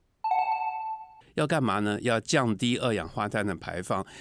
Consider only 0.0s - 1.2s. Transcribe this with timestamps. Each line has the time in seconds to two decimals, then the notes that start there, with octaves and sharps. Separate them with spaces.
0.24 A5
0.31 F#5
0.39 A5
0.52 A5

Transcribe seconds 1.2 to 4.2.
要干嘛呢？要降低二氧化碳的排放，